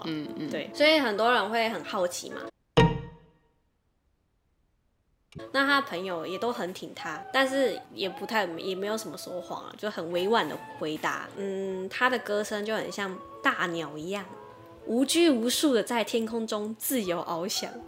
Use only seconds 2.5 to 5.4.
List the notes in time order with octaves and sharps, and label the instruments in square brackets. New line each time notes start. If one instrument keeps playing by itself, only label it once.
[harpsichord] D#3 A#4